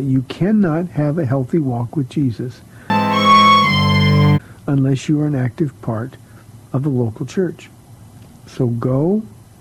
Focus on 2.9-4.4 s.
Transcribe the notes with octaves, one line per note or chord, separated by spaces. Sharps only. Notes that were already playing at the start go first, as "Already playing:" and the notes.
Already playing: G#2 E3 G#3 C4 A5
C#6
G1 G2 D3 C6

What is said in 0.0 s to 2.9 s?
You cannot have a healthy walk with Jesus